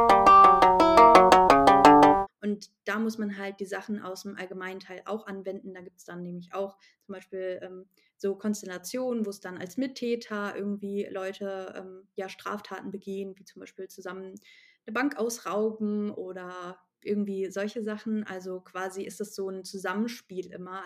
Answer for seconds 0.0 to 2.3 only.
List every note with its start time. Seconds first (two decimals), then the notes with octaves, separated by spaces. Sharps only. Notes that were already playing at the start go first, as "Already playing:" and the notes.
Already playing: A#3
0.09 G3
0.26 G4
0.44 F#3
0.62 F#3
0.80 E4
0.97 A#3
1.15 F#3
1.32 F#3
1.50 C#3
1.67 G3
1.85 D3
2.03 G3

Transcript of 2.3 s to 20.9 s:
Und da muss man halt die Sachen aus dem allgemeinen Teil auch anwenden. Da gibt es dann nämlich auch zum Beispiel ähm, so Konstellationen, wo es dann als Mittäter irgendwie Leute ähm, ja Straftaten begehen, wie zum Beispiel zusammen eine Bank ausrauben oder irgendwie solche Sachen. Also quasi ist es so ein Zusammenspiel immer.